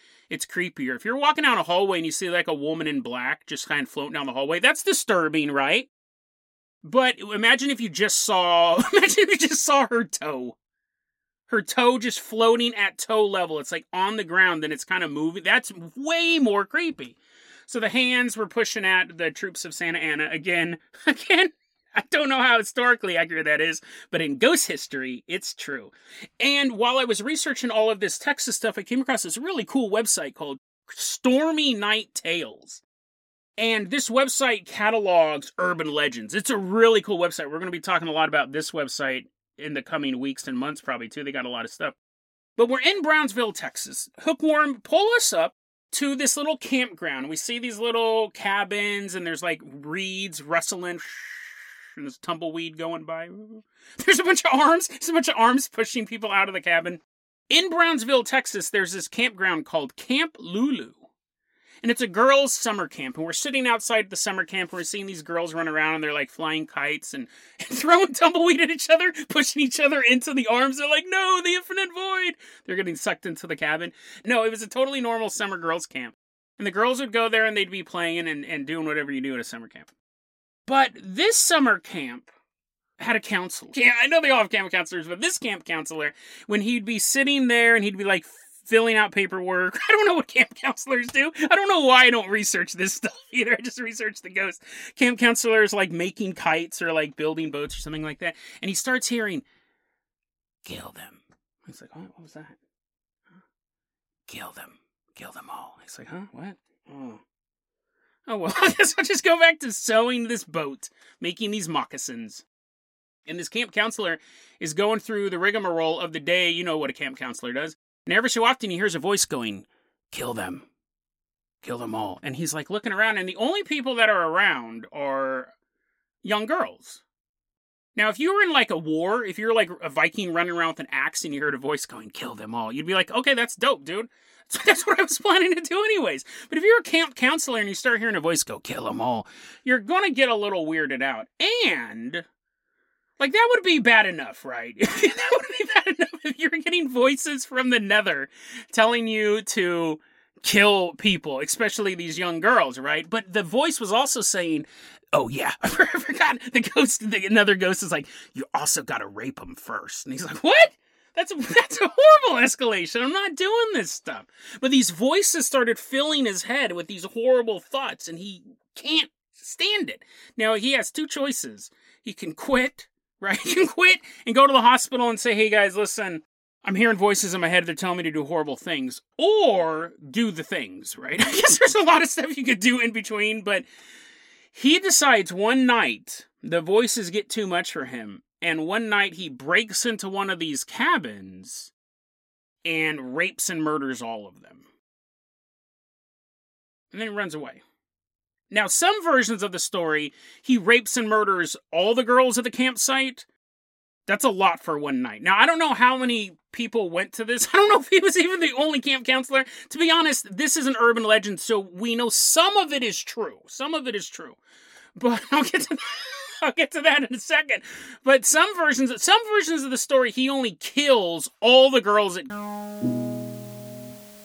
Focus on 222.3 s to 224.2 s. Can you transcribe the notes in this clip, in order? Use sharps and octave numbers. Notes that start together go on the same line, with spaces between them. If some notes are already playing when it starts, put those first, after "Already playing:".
Already playing: G#3
B2 B3 E4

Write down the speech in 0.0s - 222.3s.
it's creepier. If you're walking down a hallway and you see like a woman in black just kind of floating down the hallway, that's disturbing, right? But imagine if you just saw, imagine if you just saw her toe. Her toe just floating at toe level. It's like on the ground and it's kind of moving. That's way more creepy. So the hands were pushing at the troops of Santa Anna again. Again, I don't know how historically accurate that is, but in ghost history, it's true. And while I was researching all of this Texas stuff, I came across this really cool website called Stormy Night Tales. And this website catalogs urban legends. It's a really cool website. We're going to be talking a lot about this website in the coming weeks and months, probably too. They got a lot of stuff. But we're in Brownsville, Texas. Hookworm, pull us up to this little campground. We see these little cabins, and there's like reeds rustling, and there's tumbleweed going by. There's a bunch of arms. There's a bunch of arms pushing people out of the cabin. In Brownsville, Texas, there's this campground called Camp Lulu and it's a girls' summer camp. And we're sitting outside the summer camp, and we're seeing these girls run around, and they're like flying kites and, and throwing tumbleweed at each other, pushing each other into the arms. They're like, "No, the infinite void!" They're getting sucked into the cabin. No, it was a totally normal summer girls' camp, and the girls would go there and they'd be playing and, and doing whatever you do at a summer camp. But this summer camp had a counselor. Yeah, I know they all have camp counselors, but this camp counselor, when he'd be sitting there and he'd be like filling out paperwork. I don't know what camp counselors do. I don't know why I don't research this stuff either. I just research the ghosts. Camp counselors like making kites or like building boats or something like that. And he starts hearing, kill them. He's like, oh, what was that? Kill them. Kill them all. He's like, huh? What? Oh. Oh, well, I guess I'll just go back to sewing this boat, making these moccasins. And this camp counselor is going through the rigmarole of the day. You know what a camp counselor does. And every so often he hears a voice going, Kill them. Kill them all. And he's like looking around, and the only people that are around are young girls. Now, if you were in like a war, if you're like a Viking running around with an axe and you heard a voice going, kill them all, you'd be like, okay, that's dope, dude. So that's what I was planning to do anyways. But if you're a camp counselor and you start hearing a voice go, kill them all, you're going to get a little weirded out. And like that would be bad enough, right? that would be bad enough if you're getting voices from the nether telling you to kill people, especially these young girls, right? But the voice was also saying, "Oh yeah, I forgot." The ghost, the, another ghost is like, "You also got to rape them first. and he's like, "What?" That's a, that's a horrible escalation. I'm not doing this stuff. But these voices started filling his head with these horrible thoughts, and he can't stand it. Now he has two choices. He can quit right? He can quit and go to the hospital and say, hey guys, listen, I'm hearing voices in my head. They're telling me to do horrible things. Or do the things, right? I guess there's a lot of stuff you could do in between, but he decides one night the voices get too much for him. And one night he breaks into one of these cabins and rapes and murders all of them. And then he runs away. Now, some versions of the story, he rapes and murders all the girls at the campsite. That's a lot for one night. Now, I don't know how many people went to this. I don't know if he was even the only camp counselor. To be honest, this is an urban legend, so we know some of it is true. Some of it is true. But I'll get to that. I'll get to that in a second. But some versions, some versions of the story, he only kills all the girls at